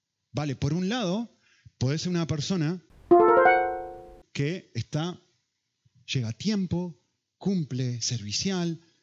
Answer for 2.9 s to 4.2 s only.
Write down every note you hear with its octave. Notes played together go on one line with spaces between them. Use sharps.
F4
A4
A#4
C5
F#5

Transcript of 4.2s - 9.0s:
que está, llega a tiempo, cumple, servicial,